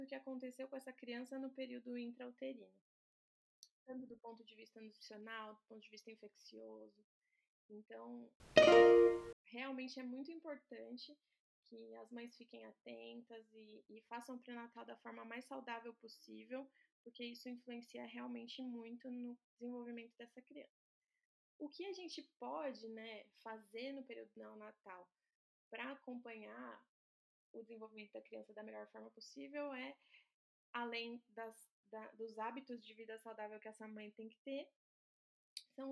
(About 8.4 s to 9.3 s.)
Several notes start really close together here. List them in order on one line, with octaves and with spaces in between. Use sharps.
D#5 D5 F4 A#4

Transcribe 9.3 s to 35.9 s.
realmente é muito importante que as mães fiquem atentas e, e façam o pré-natal da forma mais saudável possível, porque isso influencia realmente muito no desenvolvimento dessa criança. O que a gente pode né, fazer no período neonatal para acompanhar o desenvolvimento da criança da melhor forma possível é, além das, da, dos hábitos de vida saudável que essa mãe tem que ter, são